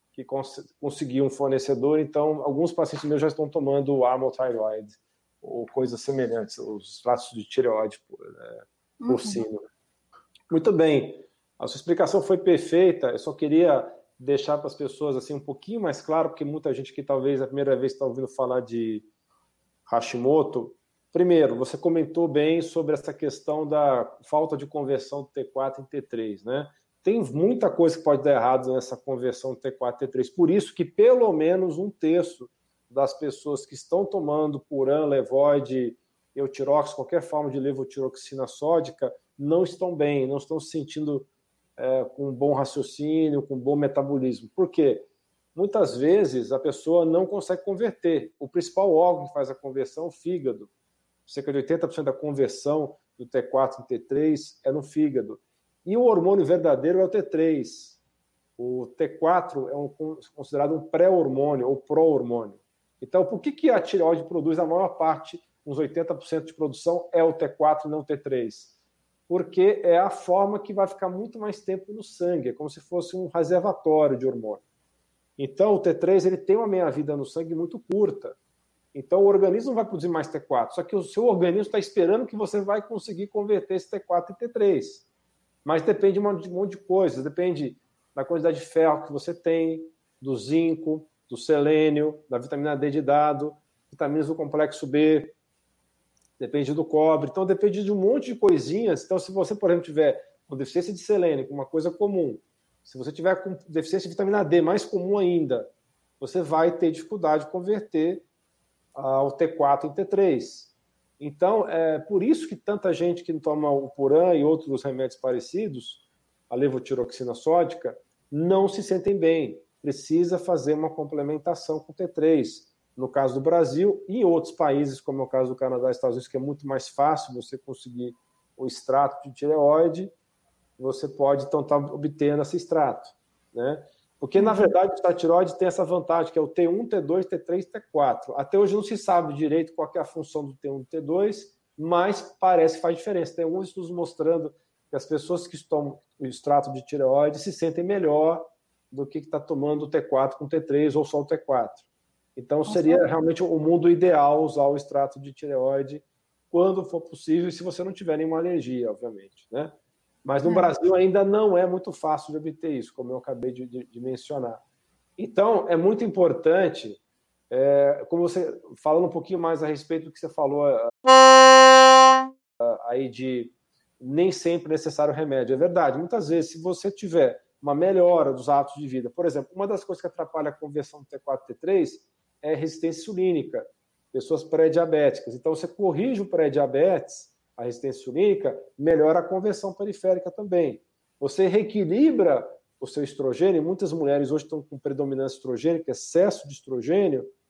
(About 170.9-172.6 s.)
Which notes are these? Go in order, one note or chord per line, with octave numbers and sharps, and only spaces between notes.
C4 C5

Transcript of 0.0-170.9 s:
que cons conseguiu um fornecedor, então alguns pacientes meus já estão tomando o Armothyroid ou coisas semelhantes, os traços de tireoide né, porcino. Uhum. Muito bem, a sua explicação foi perfeita, eu só queria deixar para as pessoas assim um pouquinho mais claro, porque muita gente que talvez a primeira vez está ouvindo falar de Hashimoto. Primeiro, você comentou bem sobre essa questão da falta de conversão do T4 em T3, né? Tem muita coisa que pode dar errado nessa conversão T4 T3. Por isso que pelo menos um terço das pessoas que estão tomando puran, levoide, eutirox, qualquer forma de levotiroxina sódica, não estão bem, não estão se sentindo é, com bom raciocínio, com bom metabolismo. Por quê? Muitas vezes a pessoa não consegue converter. O principal órgão que faz a conversão é o fígado. Cerca de 80% da conversão do T4 em T3 é no fígado. E o hormônio verdadeiro é o T3. O T4 é um, considerado um pré-hormônio ou pró-hormônio. Então, por que, que a tireoide produz a maior parte, uns 80% de produção, é o T4 e não o T3? Porque é a forma que vai ficar muito mais tempo no sangue, é como se fosse um reservatório de hormônio. Então, o T3 ele tem uma meia-vida no sangue muito curta. Então, o organismo vai produzir mais T4, só que o seu organismo está esperando que você vai conseguir converter esse T4 em T3. Mas depende de um monte de coisas, depende da quantidade de ferro que você tem, do zinco, do selênio, da vitamina D de dado, vitaminas do complexo B, depende do cobre, então depende de um monte de coisinhas. Então, se você, por exemplo, tiver com deficiência de selênio, uma coisa comum, se você tiver com deficiência de vitamina D, mais comum ainda, você vai ter dificuldade de converter ao T4 em T3. Então, é por isso que tanta gente que toma o Puran e outros remédios parecidos, a levotiroxina sódica, não se sentem bem. Precisa fazer uma complementação com T3. No caso do Brasil e em outros países, como é o caso do Canadá e Estados Unidos, que é muito mais fácil você conseguir o extrato de tireoide, você pode então estar tá obtendo esse extrato. Né? Porque, na verdade, o estatiroide tem essa vantagem, que é o T1, T2, T3, T4. Até hoje não se sabe direito qual é a função do T1 e T2, mas parece que faz diferença. Tem alguns estudos mostrando que as pessoas que tomam o extrato de tireoide se sentem melhor do que está tomando o T4 com T3 ou só o T4. Então, seria realmente o mundo ideal usar o extrato de tireoide quando for possível, e se você não tiver nenhuma alergia, obviamente, né? Mas no é. Brasil ainda não é muito fácil de obter isso, como eu acabei de, de, de mencionar. Então, é muito importante, é, como você, falando um pouquinho mais a respeito do que você falou